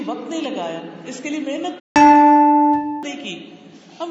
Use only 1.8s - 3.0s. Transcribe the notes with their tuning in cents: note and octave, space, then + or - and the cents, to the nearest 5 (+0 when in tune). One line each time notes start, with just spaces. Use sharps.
D4 +20 A5 -5